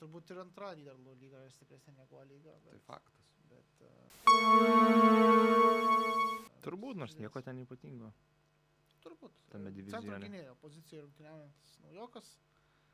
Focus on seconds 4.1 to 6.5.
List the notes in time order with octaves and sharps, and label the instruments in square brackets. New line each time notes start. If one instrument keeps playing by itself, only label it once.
[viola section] A3 A#3 [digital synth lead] C#6